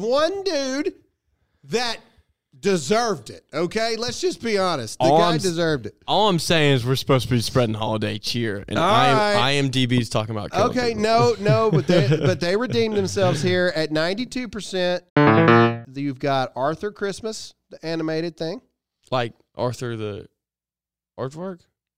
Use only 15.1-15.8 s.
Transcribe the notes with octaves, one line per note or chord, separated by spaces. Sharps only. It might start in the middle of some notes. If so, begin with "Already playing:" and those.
D3
A2
E3
A#2